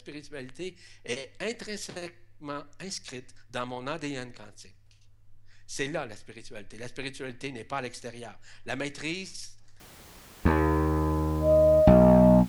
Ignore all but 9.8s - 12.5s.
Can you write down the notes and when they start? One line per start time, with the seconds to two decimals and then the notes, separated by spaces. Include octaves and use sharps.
10.45 D#2
11.42 D#5
11.87 B1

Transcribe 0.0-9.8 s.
spiritualité est intrinsèquement inscrite dans mon ADN quantique. C'est là la spiritualité. La spiritualité n'est pas à l'extérieur. La maîtrise,